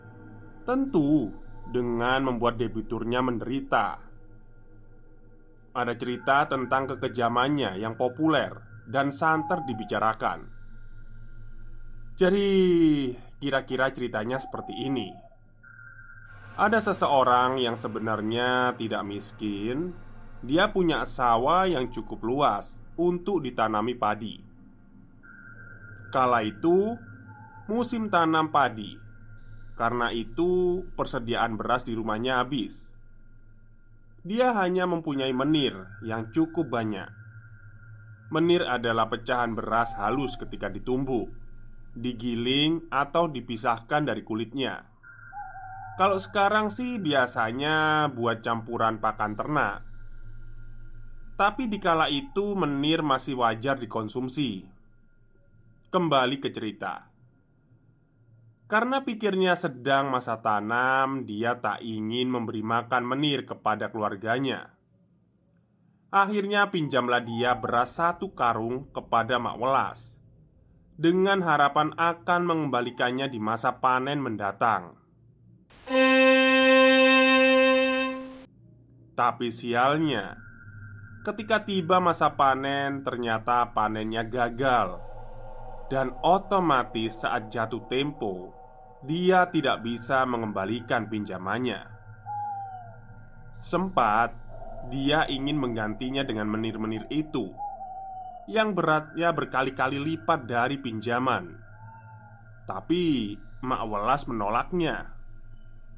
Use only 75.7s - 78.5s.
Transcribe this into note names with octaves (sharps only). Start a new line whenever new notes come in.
C4 C5